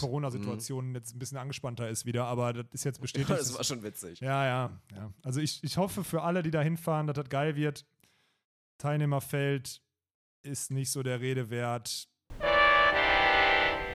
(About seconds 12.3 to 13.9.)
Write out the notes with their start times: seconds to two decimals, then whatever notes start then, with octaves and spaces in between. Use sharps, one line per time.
12.42 A#2 E3 C#5 D5
12.92 D#3 E3 B3 D4 G4 C5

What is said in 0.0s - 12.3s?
Corona-Situation jetzt ein bisschen angespannter ist wieder, aber das ist jetzt bestätigt. Das war schon witzig. Ja, ja, ja. Also ich, ich hoffe für alle, die da hinfahren, dass das geil wird. Teilnehmerfeld ist nicht so der Rede wert.